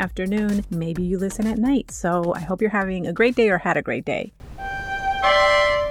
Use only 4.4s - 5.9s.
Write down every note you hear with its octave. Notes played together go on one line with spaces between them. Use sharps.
G5
D5 E5 C6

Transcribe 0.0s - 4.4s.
afternoon, maybe you listen at night. So I hope you're having a great day or had a great day.